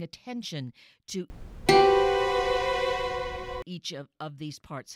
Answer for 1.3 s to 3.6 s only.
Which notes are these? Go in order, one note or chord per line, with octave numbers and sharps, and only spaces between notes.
F#4 G4 B4 C5